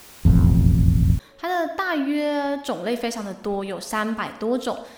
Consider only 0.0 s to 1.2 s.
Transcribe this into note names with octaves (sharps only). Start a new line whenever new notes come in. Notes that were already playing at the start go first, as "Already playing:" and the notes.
E1 A1 F2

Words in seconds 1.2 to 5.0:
它的大约种类非常的多，有三百多种。